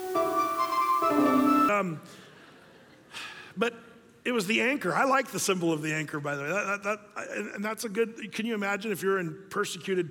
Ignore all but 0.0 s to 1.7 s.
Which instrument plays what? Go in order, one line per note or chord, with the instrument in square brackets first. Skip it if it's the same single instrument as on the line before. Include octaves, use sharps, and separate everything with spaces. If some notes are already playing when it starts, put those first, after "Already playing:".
Already playing: [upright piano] F#4
[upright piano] E4 [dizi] D6
[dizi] D6
C6
C6
D6
[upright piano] E4 [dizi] E6
[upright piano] D4
[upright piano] C4 [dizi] E6
[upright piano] D4 [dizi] D6
[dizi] E6